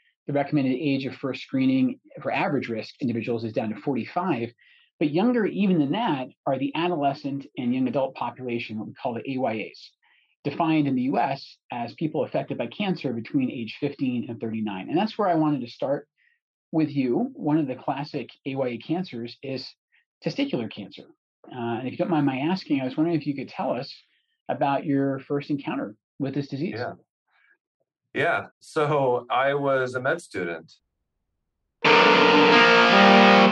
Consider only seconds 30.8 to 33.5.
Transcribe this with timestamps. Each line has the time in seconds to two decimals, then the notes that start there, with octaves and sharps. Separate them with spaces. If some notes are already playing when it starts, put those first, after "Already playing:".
31.85 B1 D3 A#4
32.52 F3 A#3
32.92 G3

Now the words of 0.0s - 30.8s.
the recommended age of first screening for average risk individuals is down to 45. But younger even than that are the adolescent and young adult population, what we call the AYAs, defined in the US as people affected by cancer between age 15 and 39. And that's where I wanted to start with you. One of the classic AYA cancers is testicular cancer. Uh, and if you don't mind my asking, I was wondering if you could tell us about your first encounter with this disease. Yeah. Yeah. So I was a med student.